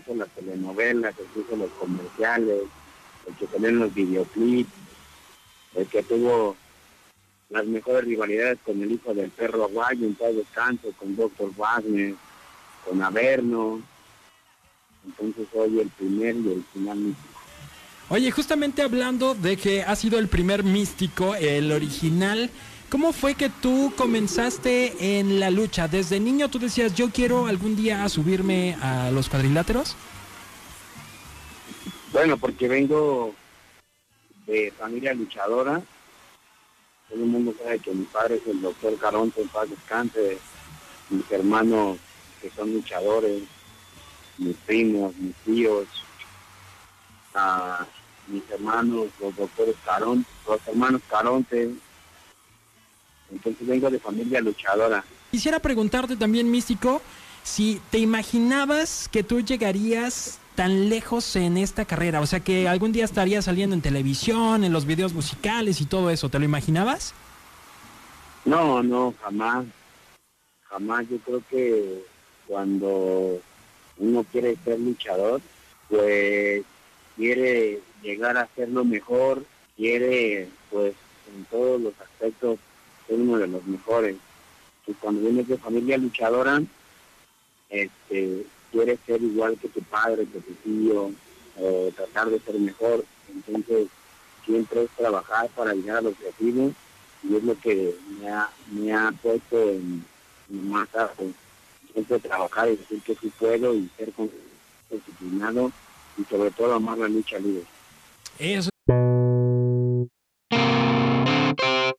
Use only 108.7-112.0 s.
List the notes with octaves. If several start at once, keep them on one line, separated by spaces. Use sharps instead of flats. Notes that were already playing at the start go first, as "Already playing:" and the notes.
B2
C3 A#3
D3 C4
G4 C5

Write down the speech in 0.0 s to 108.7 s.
hizo las telenovelas, el que hizo los comerciales, el que salió los videoclips, el que tuvo las mejores rivalidades con el hijo del perro aguayo en todo descanso, con Dr. Wagner, con Averno. Entonces soy el primer y original místico. Oye, justamente hablando de que has sido el primer místico, el original, ¿cómo fue que tú comenzaste en la lucha? Desde niño tú decías, yo quiero algún día subirme a los cuadriláteros. Bueno, porque vengo de familia luchadora. Todo el mundo sabe que mi padre es el doctor Caronte, en paz descanse. Mis hermanos que son luchadores, mis primos, mis tíos, mis hermanos, los doctores Caronte, los hermanos Caronte. Entonces vengo de familia luchadora. Quisiera preguntarte también, místico, si te imaginabas que tú llegarías tan lejos en esta carrera, o sea que algún día estarías saliendo en televisión, en los videos musicales y todo eso, ¿te lo imaginabas? No, no, jamás. Jamás. Yo creo que cuando uno quiere ser luchador, pues quiere llegar a ser lo mejor, quiere, pues, en todos los aspectos ser uno de los mejores. Y cuando vienes de familia luchadora, este, quieres ser igual que tu padre, que tu tío, o tratar de ser mejor. Entonces, siempre es trabajar para llegar al objetivo y es lo que me ha, me ha puesto en, en más alto. Siempre trabajar y decir que sí puedo y ser disciplinado y sobre todo amar la lucha libre. Eso